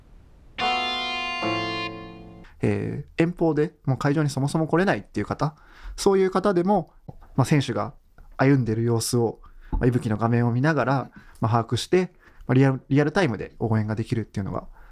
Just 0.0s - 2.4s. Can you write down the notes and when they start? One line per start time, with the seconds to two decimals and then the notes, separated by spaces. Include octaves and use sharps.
0.60 A3 B3 F4 F#4
1.42 A2 F3 C#4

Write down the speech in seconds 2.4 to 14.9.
えー遠方でもう会場にそもそも来れないっていう方、そういう方でも、まあ、選手が歩んでる様子を、まあ、息吹の画面を見ながら、まあ、把握して、まあ、リアル、リアルタイムで応援ができるっていうのが、